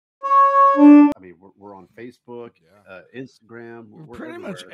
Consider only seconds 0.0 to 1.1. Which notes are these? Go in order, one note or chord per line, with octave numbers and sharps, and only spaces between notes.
C#5
D4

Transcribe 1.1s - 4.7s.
I mean, we're, we're on Facebook, uh, Instagram. We're pretty much everywhere.